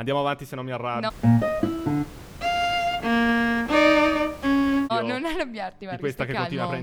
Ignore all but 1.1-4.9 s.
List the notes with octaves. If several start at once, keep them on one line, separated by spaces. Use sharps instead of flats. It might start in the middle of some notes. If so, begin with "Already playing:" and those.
A#2
D#5
E4
D3
F5
A#3
D#4 D5
C#4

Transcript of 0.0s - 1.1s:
Andiamo avanti se no mi arrabbio.